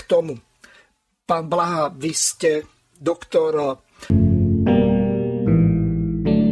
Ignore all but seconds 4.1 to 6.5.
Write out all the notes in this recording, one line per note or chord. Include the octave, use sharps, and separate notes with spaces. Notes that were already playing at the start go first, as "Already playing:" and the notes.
Already playing: G1 F2 C#3 F3 A3
B2 G3 A#3
A1 G#2 E3
D3 F#3 A3 D4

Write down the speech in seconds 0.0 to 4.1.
tomu. Pán Blaha, vy ste doktor